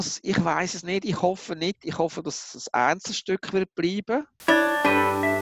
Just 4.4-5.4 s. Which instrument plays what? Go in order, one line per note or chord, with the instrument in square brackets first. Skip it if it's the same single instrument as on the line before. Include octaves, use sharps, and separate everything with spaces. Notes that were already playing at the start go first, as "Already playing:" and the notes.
[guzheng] D4 [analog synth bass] E4 [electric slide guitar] C#5 D5
[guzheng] G2 [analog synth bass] D4 [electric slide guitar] A4 B4 C5
[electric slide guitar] E5